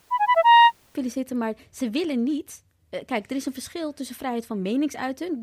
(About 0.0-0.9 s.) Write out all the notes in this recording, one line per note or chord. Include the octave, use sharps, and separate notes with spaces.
B5
G#5
B5
E5
A#5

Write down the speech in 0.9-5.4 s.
willen zitten, maar ze willen niet. eh, kijk, er is een verschil tussen vrijheid van meningsuiting,